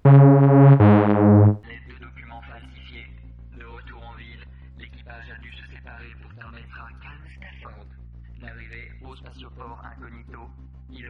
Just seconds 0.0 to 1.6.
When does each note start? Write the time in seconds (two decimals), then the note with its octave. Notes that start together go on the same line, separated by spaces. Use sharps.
0.05 C#3
0.80 G#2